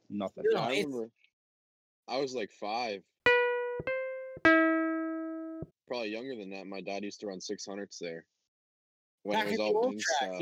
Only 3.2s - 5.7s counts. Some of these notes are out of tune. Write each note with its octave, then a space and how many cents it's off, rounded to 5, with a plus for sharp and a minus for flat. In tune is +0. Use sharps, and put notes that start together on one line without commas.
B4 -25
C5 +0
E4 -35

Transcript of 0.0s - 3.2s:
Nothing. No, I remember I was like five,